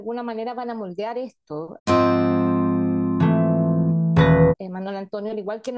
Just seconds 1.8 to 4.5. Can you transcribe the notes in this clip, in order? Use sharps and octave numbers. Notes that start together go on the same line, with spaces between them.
G#2 F3 C4
E3 A3
D#1 B4 A#6